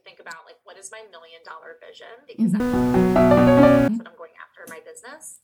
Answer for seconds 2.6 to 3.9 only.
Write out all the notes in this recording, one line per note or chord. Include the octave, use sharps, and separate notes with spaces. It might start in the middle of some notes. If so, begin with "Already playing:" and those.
Already playing: B3
B2
F#3
B2 E5
D5
B2
C#5
C#4
D5